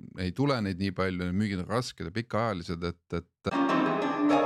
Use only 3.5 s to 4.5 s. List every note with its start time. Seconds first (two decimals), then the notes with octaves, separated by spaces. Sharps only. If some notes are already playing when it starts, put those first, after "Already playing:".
3.51 G3 A#3 C#4 F4
3.69 E3 G3 B3 C4 D#4
3.86 G#4
4.02 D4
4.29 A4 A#4 C#5 D#5 F5 G#5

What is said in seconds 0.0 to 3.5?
ei tule neid nii palju, müügid on rasked ja pikaajalised, et, et.